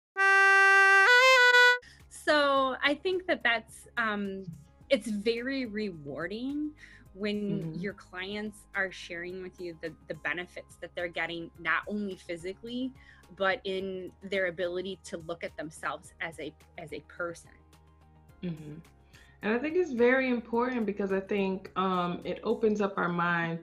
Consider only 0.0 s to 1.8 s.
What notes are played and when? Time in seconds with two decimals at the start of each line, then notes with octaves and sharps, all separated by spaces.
0.18 G4
1.07 B4
1.22 C5
1.37 B4
1.53 B4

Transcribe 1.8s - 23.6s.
So i think that that's um it's very rewarding when mm-hmm. your clients are sharing with you the, the benefits that they're getting not only physically but in their ability to look at themselves as a as a person mm-hmm. And I think it's very important because I think um, it opens up our mind